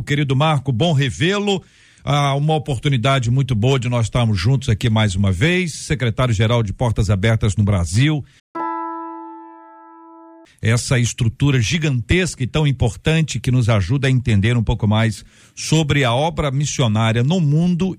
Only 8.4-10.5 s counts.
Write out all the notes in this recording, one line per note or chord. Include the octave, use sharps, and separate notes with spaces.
E4 A5